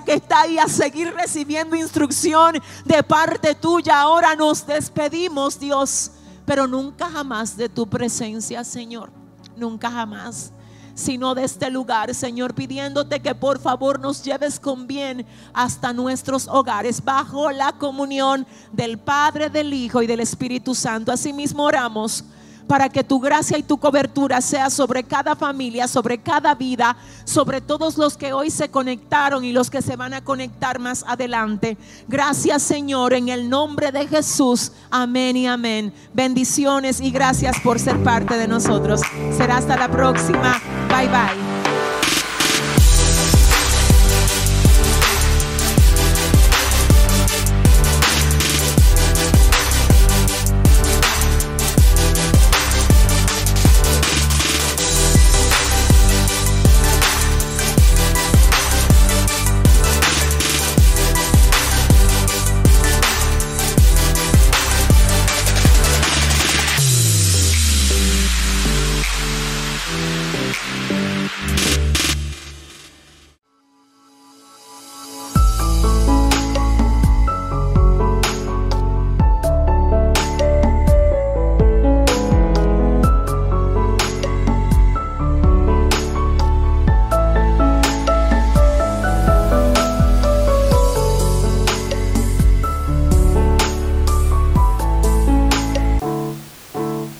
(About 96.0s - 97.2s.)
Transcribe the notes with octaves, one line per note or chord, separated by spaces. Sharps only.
D3 A3 E4
D3 A3 E4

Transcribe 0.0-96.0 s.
que está ahí a seguir recibiendo instrucción de parte tuya. Ahora nos despedimos, Dios, pero nunca jamás de tu presencia, Señor. Nunca jamás sino de este lugar, Señor, pidiéndote que por favor nos lleves con bien hasta nuestros hogares, bajo la comunión del Padre, del Hijo y del Espíritu Santo. Asimismo oramos para que tu gracia y tu cobertura sea sobre cada familia, sobre cada vida, sobre todos los que hoy se conectaron y los que se van a conectar más adelante. Gracias Señor, en el nombre de Jesús. Amén y amén. Bendiciones y gracias por ser parte de nosotros. Será hasta la próxima. Bye bye.